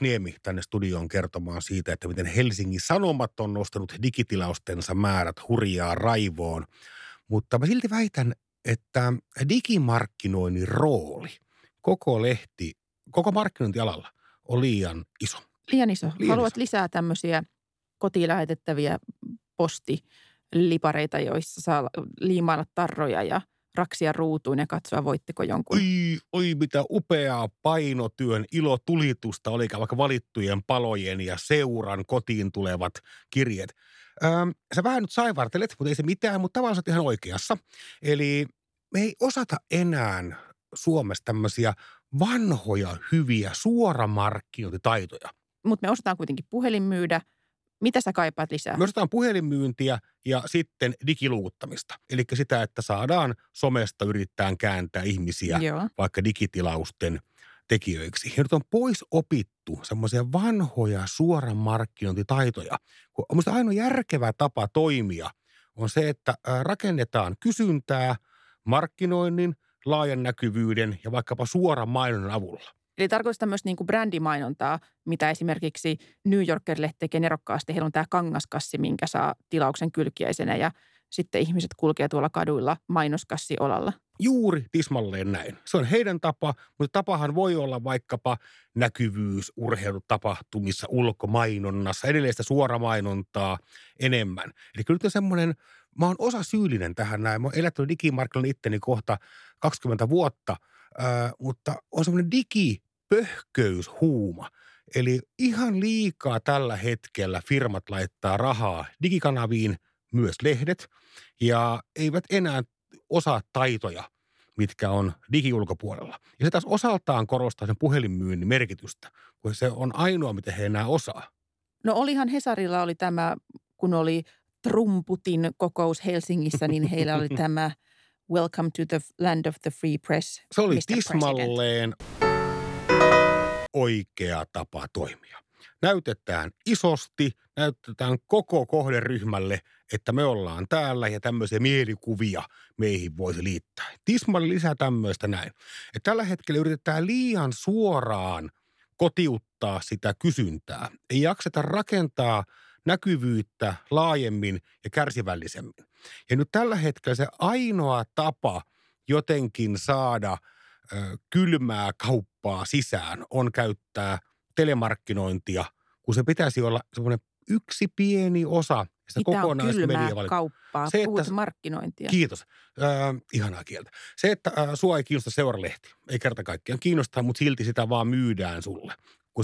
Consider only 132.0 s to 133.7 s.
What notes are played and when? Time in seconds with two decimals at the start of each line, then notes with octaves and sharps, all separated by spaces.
132.21 F#2 C#3 F#3 A4
132.89 F#2 D#3 F#3 B4
133.00 B4 D#5
133.11 B4 D#5